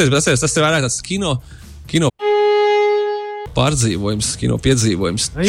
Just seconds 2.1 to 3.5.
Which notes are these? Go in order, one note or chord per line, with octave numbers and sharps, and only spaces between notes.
G#4